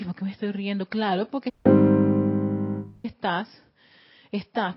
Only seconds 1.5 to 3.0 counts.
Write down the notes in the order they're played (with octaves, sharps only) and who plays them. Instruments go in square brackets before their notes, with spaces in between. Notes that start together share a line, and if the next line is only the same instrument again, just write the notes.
[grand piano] G#2 D#3 G3 C4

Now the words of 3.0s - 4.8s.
estás, estás